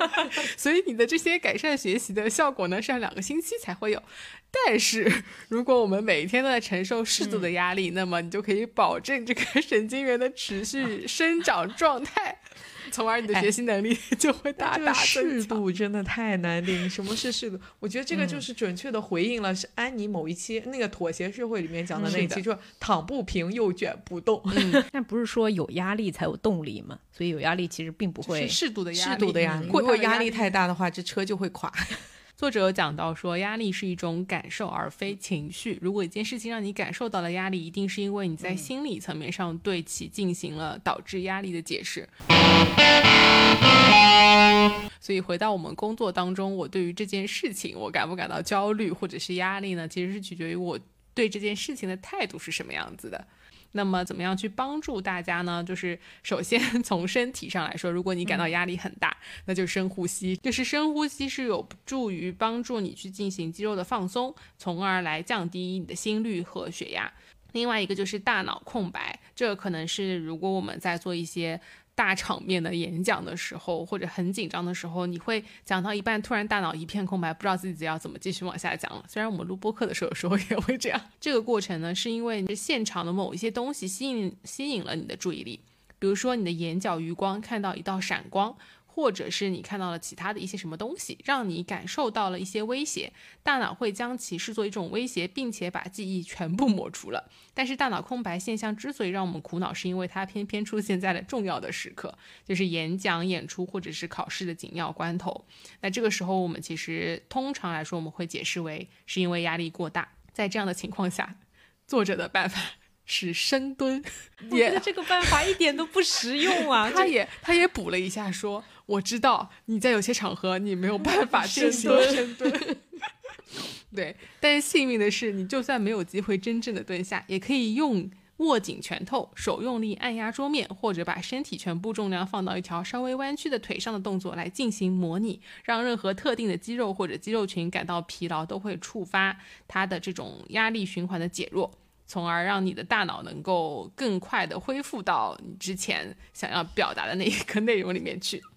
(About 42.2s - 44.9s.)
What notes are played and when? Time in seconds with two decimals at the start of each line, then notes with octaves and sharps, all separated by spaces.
42.30 F#2 E3
42.79 B3 D4
43.04 A2 D3
43.62 B1 C4
43.89 G#3 G#5